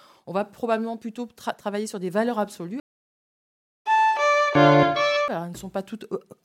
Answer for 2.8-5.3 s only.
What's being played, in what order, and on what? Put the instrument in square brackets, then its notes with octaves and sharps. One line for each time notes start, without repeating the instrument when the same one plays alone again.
[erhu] A5
D5
[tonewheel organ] D3 D4 C#5 [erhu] F4
[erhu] D5 [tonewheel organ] C#6 E6